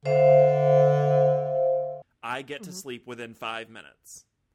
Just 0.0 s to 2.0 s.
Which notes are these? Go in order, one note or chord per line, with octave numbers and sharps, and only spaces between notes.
D3 C5 E5 F5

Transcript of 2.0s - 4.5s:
I get mm-hmm. to sleep within five minutes.